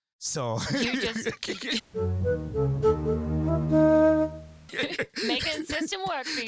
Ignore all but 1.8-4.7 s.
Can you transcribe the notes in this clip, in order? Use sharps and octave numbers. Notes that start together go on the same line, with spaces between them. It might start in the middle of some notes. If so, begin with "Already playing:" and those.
F#2 F#3 A4
D#2 D#3 B4
C#2 C#3 A4
D#2 D#3 A4
A4
D#4
E4
D#4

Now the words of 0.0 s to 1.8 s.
So You just